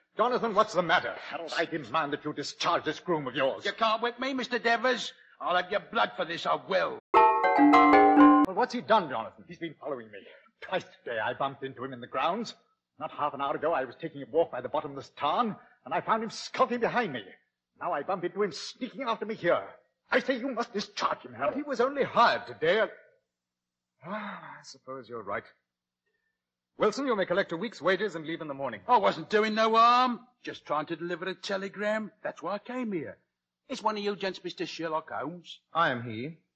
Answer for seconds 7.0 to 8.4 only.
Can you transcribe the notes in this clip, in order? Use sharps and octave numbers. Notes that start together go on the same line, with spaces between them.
G4 A#4 E5 A5
C#5 F#5
D4 F5 G#5
A#4 F5 F#5 C6 D6 E6
G#4 C5 D#5 G5
D4 C5 C6